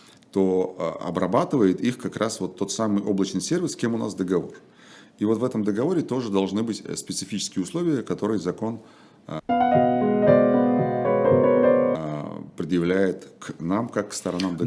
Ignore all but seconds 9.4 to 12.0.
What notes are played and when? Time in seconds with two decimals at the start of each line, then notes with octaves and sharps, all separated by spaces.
9.49 B3 F5
9.60 F#5
9.71 B2 D#5 F5
10.01 G#3
10.22 D#5
10.27 B2 C5 D5
10.54 B3
10.79 B2
11.05 G#3 B4 C#5
11.25 A#4 C5
11.31 B2
11.43 B4 C#5
11.56 B3
11.63 C5 D5